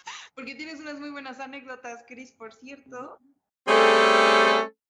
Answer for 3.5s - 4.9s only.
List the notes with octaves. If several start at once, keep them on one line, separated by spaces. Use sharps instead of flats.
G3 A3 C4 C#4 G#4 A4